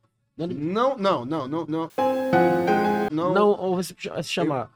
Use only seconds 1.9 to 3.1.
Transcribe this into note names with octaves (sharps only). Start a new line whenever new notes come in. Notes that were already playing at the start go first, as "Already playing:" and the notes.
C4 G#5
F3 F#5
G#3 G5
G#5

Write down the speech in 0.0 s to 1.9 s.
Não, não, não, não, não.